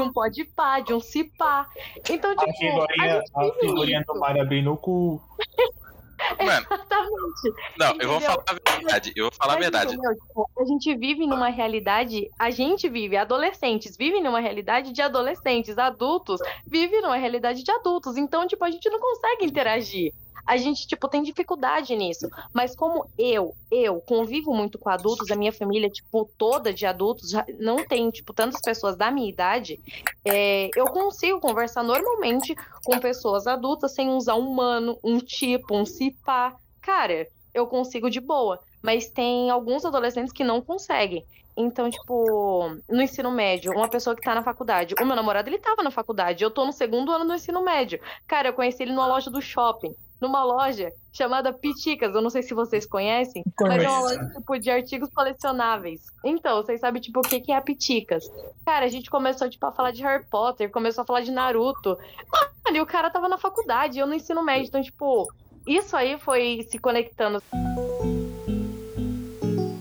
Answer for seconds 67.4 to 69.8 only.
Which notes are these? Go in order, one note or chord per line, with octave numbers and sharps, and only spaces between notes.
A1 G#2 F3 B3 F#5
F#5
B4
B4
A1 G#2 F3 B3 A4
G#1 G#2 G#3 B3
G#1 G#2 G#3 B3
A2 F3 A3 D4 G#4
F#4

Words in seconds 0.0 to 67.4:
um pode pá, de um se pá. Então, tipo, a figurinha, a, a figurinha do Mário abrindo o cu. Mano, Exatamente. Não, entendeu? eu vou falar a verdade. Eu vou falar a verdade. Tipo, a gente vive numa realidade. A gente vive, adolescentes vivem numa realidade de adolescentes, adultos vivem numa realidade de adultos. Então, tipo, a gente não consegue interagir a gente, tipo, tem dificuldade nisso. Mas como eu, eu convivo muito com adultos, a minha família, tipo, toda de adultos, não tem, tipo, tantas pessoas da minha idade, é, eu consigo conversar normalmente com pessoas adultas sem usar um mano, um tipo, um cipá. Cara, eu consigo de boa. Mas tem alguns adolescentes que não conseguem. Então, tipo, no ensino médio, uma pessoa que tá na faculdade. O meu namorado, ele tava na faculdade. Eu tô no segundo ano do ensino médio. Cara, eu conheci ele numa loja do shopping numa loja chamada Piticas. Eu não sei se vocês conhecem, Conheço. mas é uma loja tipo, de artigos colecionáveis. Então, vocês sabem, tipo, o que, que é a Piticas? Cara, a gente começou, tipo, a falar de Harry Potter, começou a falar de Naruto. Mano, e o cara tava na faculdade, eu no ensino médio. Então, tipo, isso aí foi se conectando,